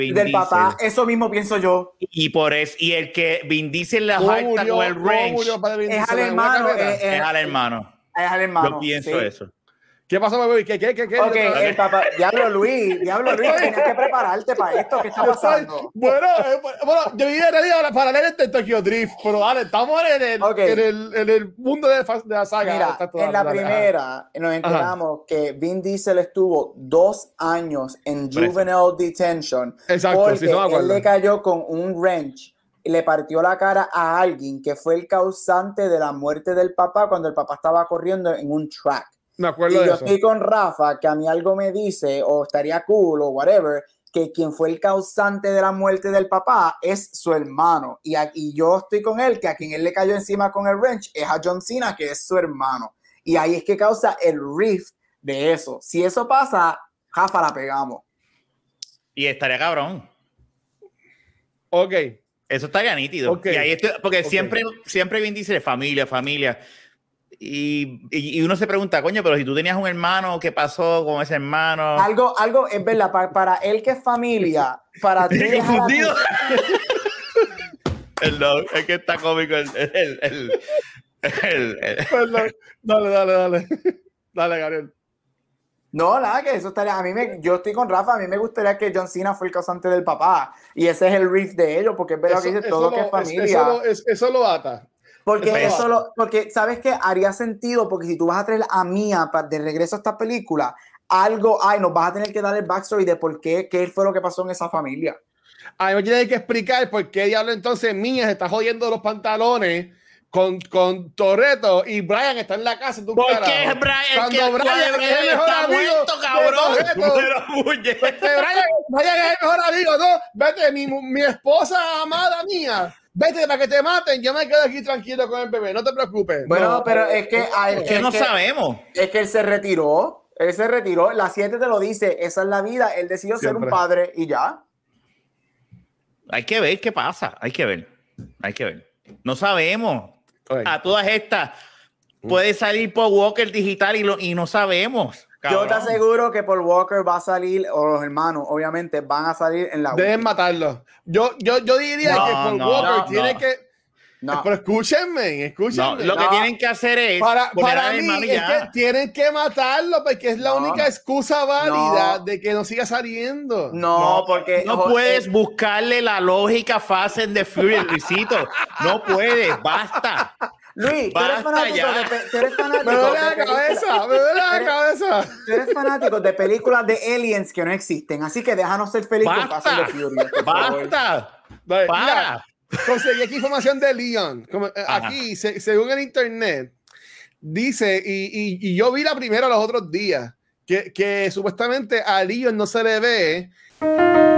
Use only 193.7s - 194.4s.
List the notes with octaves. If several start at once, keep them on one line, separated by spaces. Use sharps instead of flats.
D#4
F4
D#4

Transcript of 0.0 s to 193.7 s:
Vin del Diesel. papá, eso mismo pienso yo. Y por eso, y el que Vin Diesel la ¿Cómo jalta con el Vin Es al hermano, carrera? eh, eh, es al hermano. Es al hermano. yo pienso sí. eso. ¿Qué pasó, baby? ¿Qué, qué, qué, qué? Ok, el papá, Diablo Luis, Diablo Luis, tienes que prepararte para esto. ¿Qué está pasando? Bueno, eh, bueno, yo vine en realidad para leer este Tokyo Drift, pero dale, estamos en el, en el, en el mundo de, de la saga. Mira, en la dale, ajá. primera nos enteramos que Vin Diesel estuvo dos años en juvenile detention Exacto, porque sí, no él le cayó con un wrench y le partió la cara a alguien que fue el causante de la muerte del papá cuando el papá estaba corriendo en un track. Me Y acuerdo de yo eso. estoy con Rafa, que a mí algo me dice, o estaría cool, o whatever, que quien fue el causante de la muerte del papá es su hermano. Y, a- y yo estoy con él, que a quien él le cayó encima con el wrench es a John Cena, que es su hermano. Y ahí es que causa el rift de eso. Si eso pasa, Rafa la pegamos. Y estaría cabrón. Ok. Eso estaría nítido. Ok. Y ahí estoy- porque siempre, siempre Diesel es familia, familia. Y, y- y uno se pregunta, coño, pero si tú tenías un hermano, ¿qué pasó con ese hermano? Algo, algo es verdad, pa- para él que es familia, para ti confundido. el, no, es que está cómico el, el, el, el- el- Perdón. Dale, dale, dale. Dale, Gabriel. No, nada, que eso estaría. A mí me, yo estoy con Rafa. A mí me gustaría que John Cena fue el causante del papá. Y ese es el riff de ellos, porque es verdad que dice todo que es lo- familia. Eso lo, es- eso lo ata. Porque Pero- eso lo, porque sabes que haría sentido, porque si tú vas a traer a Mia de regreso a esta película, algo hay, nos vas a tener que dar el backstory de por qué, qué fue lo que pasó en esa familia. A mí me tiene que explicar por qué diablo entonces Mía se está jodiendo los pantalones con, con Toreto y Brian está en la casa. ¿tú ¿Por qué es Brian? Cuando que Brian es el Brian mejor amigo muerto, de cabrón. Toretto. Puñeta. Este Brian, Brian es el mejor amigo, ¿no? Vete, mi, mi esposa amada mía. Vete para que te maten. Yo me quedo aquí tranquilo con el bebé. No te preocupes. Bueno, No. pero es que, Es que es no que- sabemos. es que él se retiró. Él se retiró. La 7 te lo dice. Esa es la vida. Él decidió ser un padre y ya. Hay que ver qué pasa. Hay que ver. Hay que ver. No sabemos. A todas estas puede salir por Walker digital y, lo, y no sabemos. Yo te aseguro que Paul Walker va a salir, o los hermanos, obviamente, van a salir en la Deben matarlo. Yo, yo, yo diría No, que Paul no, Walker no, tiene no. que. No. Pero escúchenme, No, escúchenme. lo que No. tienen que hacer es para, para mí es que tienen que matarlo porque es la No. única excusa válida No. de que no siga saliendo. No, porque no puedes eh, buscarle la lógica and the Furious, Luisito. No puedes, basta. Luis, tú eres fanático de, tú eres fanático Me duele de la películas- cabeza, me duele la cabeza. Tú eres fanático de películas de aliens que no existen, así que déjanos ser felices con Fast and Basta. Basta. Dale, Para. mira, conseguí aquí información de Leon. Como, eh, aquí, se- según el internet, dice, y, y- y yo vi la primera los otros días, que, que supuestamente a Leon no se le ve